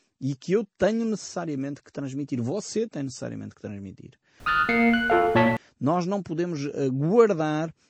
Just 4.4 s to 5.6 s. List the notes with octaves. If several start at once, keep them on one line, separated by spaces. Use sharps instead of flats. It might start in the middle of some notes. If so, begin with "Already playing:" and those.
D#6 F6 F#6 A6
A#3 C7 C#7
F#6
F4 A4 F5
A#2 C#5 A5 B6